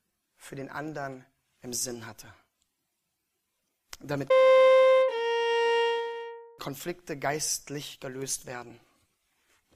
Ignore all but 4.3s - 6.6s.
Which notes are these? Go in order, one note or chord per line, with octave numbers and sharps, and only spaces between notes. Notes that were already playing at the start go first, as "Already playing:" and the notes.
Already playing: C5
A#4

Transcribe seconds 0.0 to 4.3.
für den anderen im Sinn hatte, damit